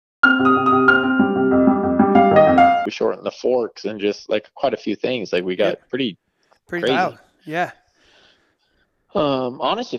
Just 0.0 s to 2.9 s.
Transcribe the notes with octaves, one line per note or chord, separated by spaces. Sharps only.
C4 F6
C3
D#6
C3
D#6
C3
C4 F6
C4
G3
C3
F2
G3
F2
G3
G3 F5
D#3 D#5
F2
F5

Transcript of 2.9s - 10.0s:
we shortened the forks and just like quite a few things. Like we got Yep. pretty. pretty crazy. loud. Yeah. Um, honestly,